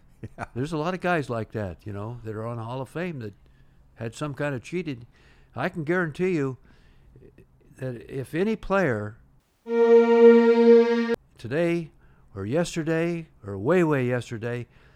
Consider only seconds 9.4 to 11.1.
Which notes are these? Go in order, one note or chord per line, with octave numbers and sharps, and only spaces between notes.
A#3 A#4